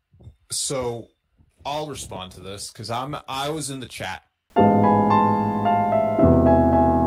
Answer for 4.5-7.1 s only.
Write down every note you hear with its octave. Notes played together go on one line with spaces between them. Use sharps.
A1 G#2 G#3 B3 F5 A5
G#5 B5
A5 C6
F5 A5
E5
E1 E2 C3 E3 E5
E5 G#5
E5 G#5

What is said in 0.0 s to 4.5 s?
So, I'll respond to this because I'm I was in the chat.